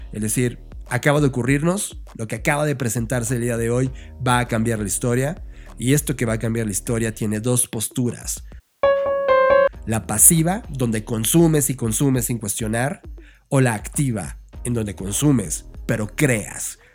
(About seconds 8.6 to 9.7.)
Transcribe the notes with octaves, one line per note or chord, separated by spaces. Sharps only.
C#5
C#5
C5
C#5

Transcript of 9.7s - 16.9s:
La pasiva, donde consumes y consumes sin cuestionar, o la activa, en donde consumes, pero creas.